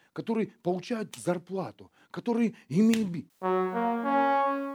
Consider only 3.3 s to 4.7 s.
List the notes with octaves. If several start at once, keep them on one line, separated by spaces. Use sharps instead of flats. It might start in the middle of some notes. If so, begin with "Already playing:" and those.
F#3
A#3
C#4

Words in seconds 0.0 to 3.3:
Которые получают зарплату, которые имеют...